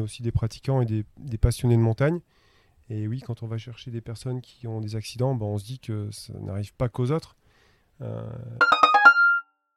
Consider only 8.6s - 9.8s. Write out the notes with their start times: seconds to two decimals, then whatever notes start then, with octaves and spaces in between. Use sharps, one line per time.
8.61 F6
8.72 D#6
8.83 D#6
8.94 G#5
9.05 F6